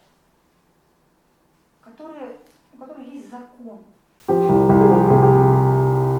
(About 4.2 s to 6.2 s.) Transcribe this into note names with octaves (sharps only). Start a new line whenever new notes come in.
F3 G4
C2
C2 G4
G#4
F3 G4
C3 G#4
G4